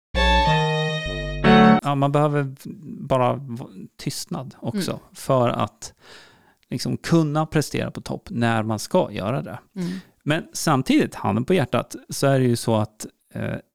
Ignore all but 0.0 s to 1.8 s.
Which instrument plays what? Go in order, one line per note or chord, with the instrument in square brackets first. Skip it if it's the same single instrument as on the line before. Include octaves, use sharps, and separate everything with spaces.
[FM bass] A#1 [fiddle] C#5 A5
[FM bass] D#3 [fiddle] D#5
[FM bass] G1
[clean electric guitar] D2 F#3 A3 [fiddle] F#5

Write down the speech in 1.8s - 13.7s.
Ja, man behöver bara tystnad också mm. för att liksom kunna prestera på topp när man ska göra det. Mm. Men samtidigt, handen på hjärtat, så är det ju så att eh,